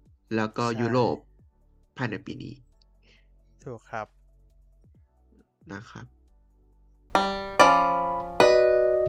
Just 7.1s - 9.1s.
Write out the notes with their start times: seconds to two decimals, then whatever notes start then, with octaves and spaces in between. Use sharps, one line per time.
7.15 G3
7.59 F3 C#4 D5 B5
8.40 F#4 B4 D5 D#5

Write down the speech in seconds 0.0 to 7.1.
แล้วก็ใช่ยุโรปภายในปีนี้ถูกครับนะครับ